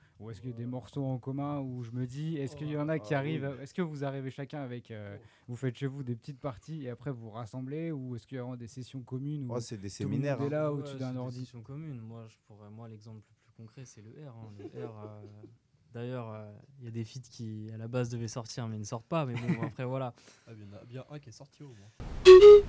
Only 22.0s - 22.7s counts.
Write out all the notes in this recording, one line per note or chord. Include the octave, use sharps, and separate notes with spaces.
F#4
G#4